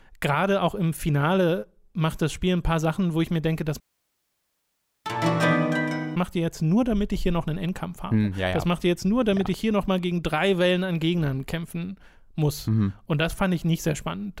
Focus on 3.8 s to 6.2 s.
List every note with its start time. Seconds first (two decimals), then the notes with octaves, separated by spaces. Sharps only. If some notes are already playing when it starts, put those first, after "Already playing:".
5.06 A#2 A4
5.22 E3 D4 F#4
5.40 D#3 B3 D5 D#5 G5
5.72 G5 B5
5.87 F#5 G5